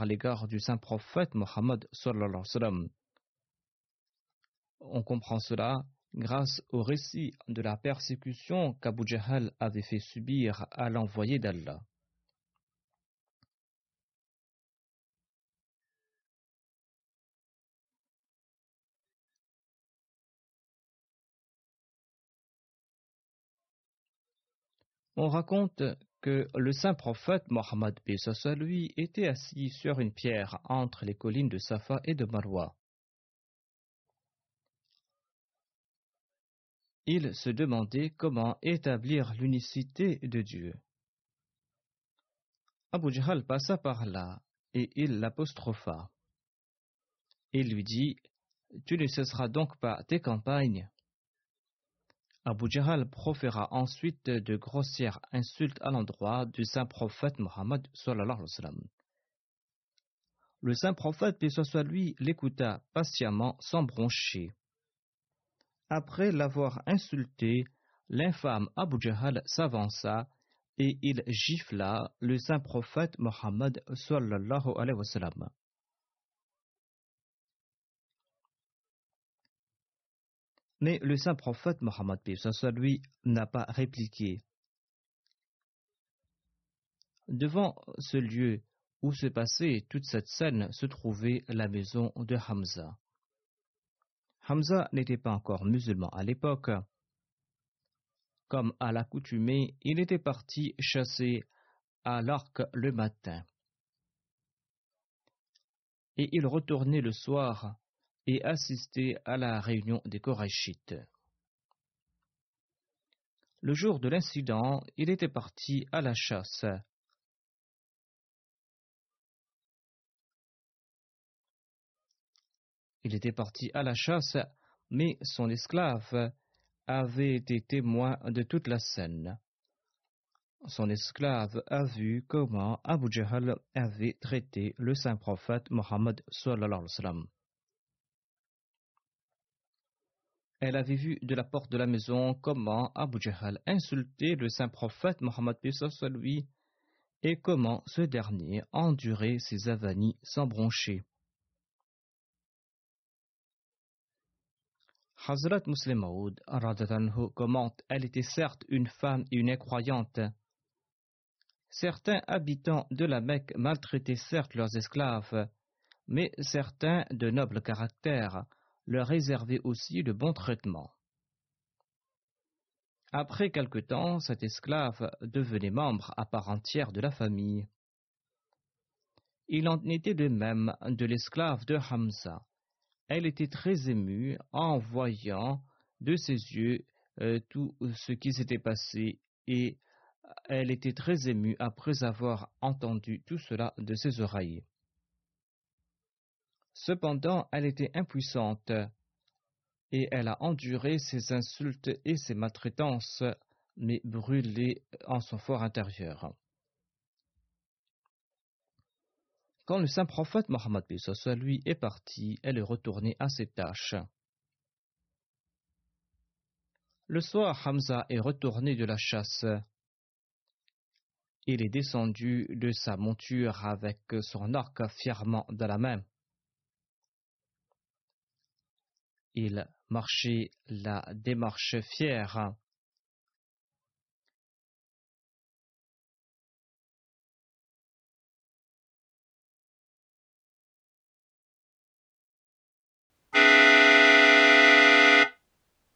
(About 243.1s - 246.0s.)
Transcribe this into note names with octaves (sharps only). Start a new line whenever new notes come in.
C4 D4 G#4 B4 E5 F5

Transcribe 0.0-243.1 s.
à l'égard du saint prophète Mohammed. On comprend cela grâce au récit de la persécution qu'Abu Jahal avait fait subir à l'envoyé d'Allah. On raconte que le saint prophète Mohammed lui était assis sur une pierre entre les collines de Safa et de Marwa. Il se demandait comment établir l'unicité de Dieu. Abu Jahl passa par là et il l'apostropha. Il lui dit Tu ne cesseras donc pas tes campagnes Abu Jahl proféra ensuite de grossières insultes à l'endroit du saint prophète Mohammed. Le saint prophète, paix soit lui, l'écouta patiemment sans broncher. Après l'avoir insulté, l'infâme Abu Jahl s'avança et il gifla le saint prophète Mohammed. Mais le saint prophète Mohammed lui n'a pas répliqué. Devant ce lieu où se passait toute cette scène se trouvait la maison de Hamza. Hamza n'était pas encore musulman à l'époque. Comme à l'accoutumée, il était parti chasser à l'arc le matin. Et il retournait le soir et assisté à la réunion des Korachites. Le jour de l'incident, il était parti à la chasse. Il était parti à la chasse, mais son esclave avait été témoin de toute la scène. Son esclave a vu comment Abu Jahl avait traité le saint prophète Mohammed Elle avait vu de la porte de la maison comment Abu Jahl insultait le saint prophète Mohammed et comment ce dernier endurait ses avanies sans broncher. Hazrat Muslim Maud commente Elle était certes une femme et une incroyante. Certains habitants de la Mecque maltraitaient certes leurs esclaves, mais certains de noble caractère leur réservaient aussi de bons traitements. Après quelque temps, cet esclave devenait membre à part entière de la famille. Il en était de même de l'esclave de Hamza elle était très émue en voyant de ses yeux euh, tout ce qui s'était passé et elle était très émue après avoir entendu tout cela de ses oreilles. Cependant, elle était impuissante et elle a enduré ses insultes et ses maltraitances, mais brûlé en son fort intérieur. Quand le saint prophète Mohammed lui est parti, elle est retournée à ses tâches. Le soir, Hamza est retourné de la chasse. Il est descendu de sa monture avec son arc fièrement dans la main. Il marchait la démarche fière.